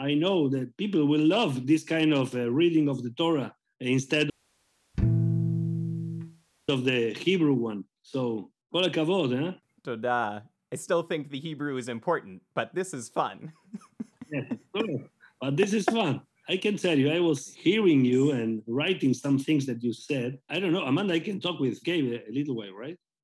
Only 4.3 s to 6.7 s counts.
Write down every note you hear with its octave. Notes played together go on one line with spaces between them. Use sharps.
A#2 E3